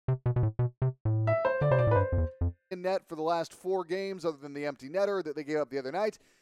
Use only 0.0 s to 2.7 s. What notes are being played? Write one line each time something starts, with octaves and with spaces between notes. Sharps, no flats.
C3
B2
B2
A2
B2
C3
A2
E5
C5
D3 D5
C3 C5
B2 D5
A2
B4
G2 C5
F2
E2
F2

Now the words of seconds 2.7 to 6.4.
in net for the last four games, other than the empty netter that they gave up the other night.